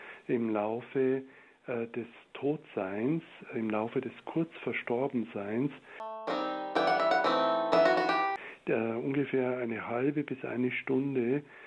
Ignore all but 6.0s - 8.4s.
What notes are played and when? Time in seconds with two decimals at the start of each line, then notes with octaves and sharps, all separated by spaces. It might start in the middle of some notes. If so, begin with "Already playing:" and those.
Already playing: A3
6.27 D#3 G3 C4 D#4
6.75 E3 G3 B3 G5
6.87 F#5
7.00 E5
7.11 F#5
7.24 E3 A3 C4 D#4
7.72 E3 B3 D#4 E5
7.85 F#4
7.97 F#4
8.09 G4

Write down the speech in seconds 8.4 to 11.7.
äh, ungefähr eine halbe bis eine Stunde,